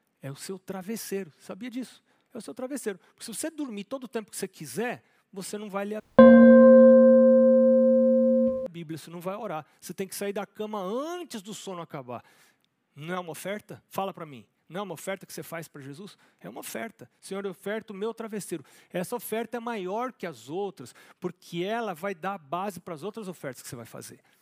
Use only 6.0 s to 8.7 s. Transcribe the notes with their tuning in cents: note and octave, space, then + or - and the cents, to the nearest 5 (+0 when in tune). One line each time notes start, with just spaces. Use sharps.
A#3 +0 C5 +0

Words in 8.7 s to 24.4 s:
Bíblia, você não vai orar. Você tem que sair da cama antes do sono acabar. Não é uma oferta? Fala para mim. Não é uma oferta que você faz para Jesus? É uma oferta. Senhor, eu oferto o meu travesseiro. Essa oferta é maior que as outras, porque ela vai dar base para as outras ofertas que você vai fazer.